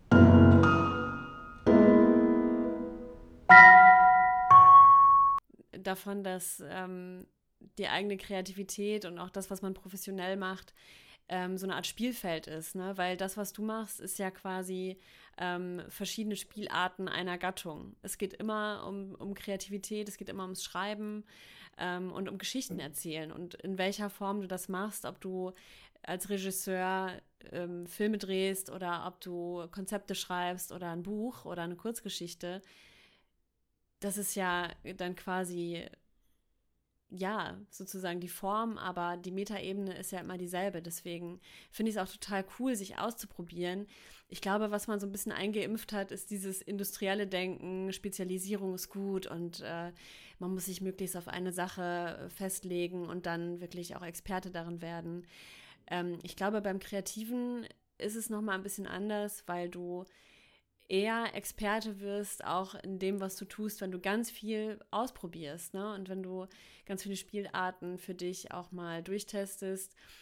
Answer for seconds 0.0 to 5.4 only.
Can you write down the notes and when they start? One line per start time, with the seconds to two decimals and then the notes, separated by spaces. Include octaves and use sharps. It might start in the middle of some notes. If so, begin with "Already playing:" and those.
0.11 F#1 B2 E3 F6
0.63 D#6 F6
1.67 G#3 A#3 B3 E4
3.49 F#5 B5 F6 A#6 B6
4.51 C#6